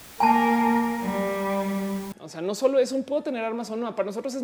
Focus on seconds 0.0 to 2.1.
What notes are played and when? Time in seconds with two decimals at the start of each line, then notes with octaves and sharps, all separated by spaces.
0.20 A#3 A#4 G#5 A5
1.02 G3